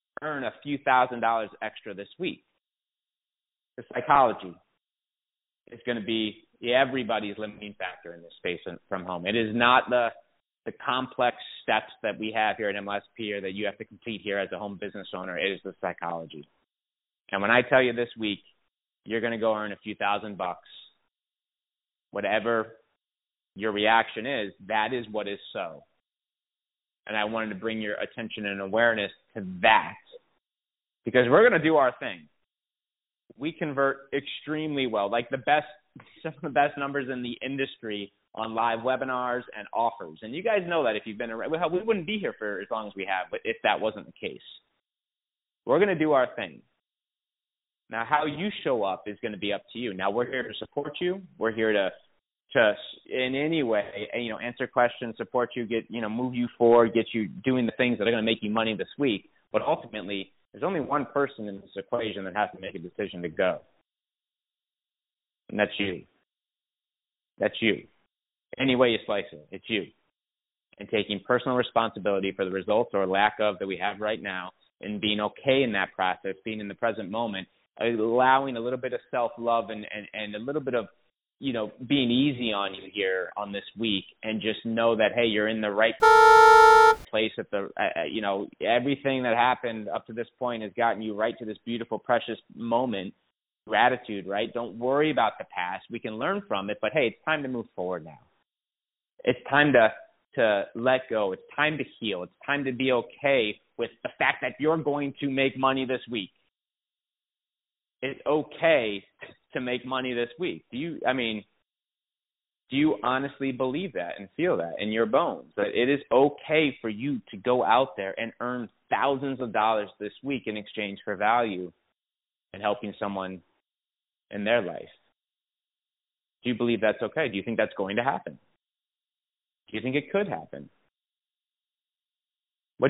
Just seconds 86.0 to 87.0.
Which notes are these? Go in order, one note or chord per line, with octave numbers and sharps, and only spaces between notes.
A4 A#4